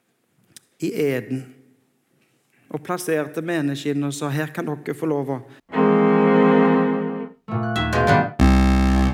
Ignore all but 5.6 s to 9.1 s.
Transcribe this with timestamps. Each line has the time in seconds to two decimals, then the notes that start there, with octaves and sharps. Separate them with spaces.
5.71 E3 F3 G#3 A#3 C4
7.48 A#2 A3
7.63 F#6
7.76 D#2 E5
7.93 B2 G#3 F5 D6 G6
8.07 D#3 G3 B3 D4
8.39 C2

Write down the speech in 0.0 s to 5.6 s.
i Eden og plasserte menneskene og sa her kan dere få lov å